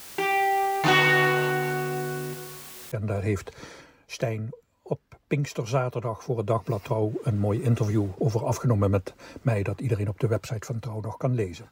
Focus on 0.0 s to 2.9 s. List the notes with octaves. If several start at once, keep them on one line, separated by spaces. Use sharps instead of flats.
G4
D3 B3 F#4